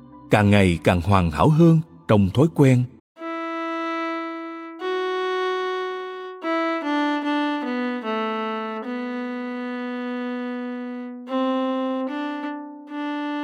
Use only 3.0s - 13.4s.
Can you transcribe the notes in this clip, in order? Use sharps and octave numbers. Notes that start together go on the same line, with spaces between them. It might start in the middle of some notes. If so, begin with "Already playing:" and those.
E4
F#4
E4
D4
D4
B3
A3
B3
C4
D4
D4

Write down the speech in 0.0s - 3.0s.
càng ngày càng hoàn hảo hơn trong thói quen,